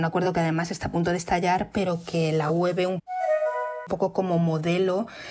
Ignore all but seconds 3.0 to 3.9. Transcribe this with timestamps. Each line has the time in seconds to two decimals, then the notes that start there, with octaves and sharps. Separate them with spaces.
3.09 F#5
3.19 E5
3.26 D#5
3.44 B4